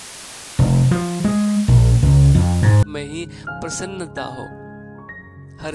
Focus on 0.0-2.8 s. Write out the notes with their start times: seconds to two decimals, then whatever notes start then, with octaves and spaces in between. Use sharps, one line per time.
0.59 F1
0.91 F3
1.24 G#3
1.68 A#1
2.02 C#2
2.35 F2
2.62 G#2